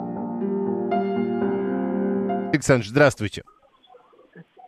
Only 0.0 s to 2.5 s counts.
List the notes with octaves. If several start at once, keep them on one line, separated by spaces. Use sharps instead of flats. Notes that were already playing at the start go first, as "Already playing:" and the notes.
Already playing: A#1 A#2 G3 G5
A#1
G3
A#2
G3 F5
A#2
C2
C4
G3
A#2
F5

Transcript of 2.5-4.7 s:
Игорь Александрович, здравствуйте.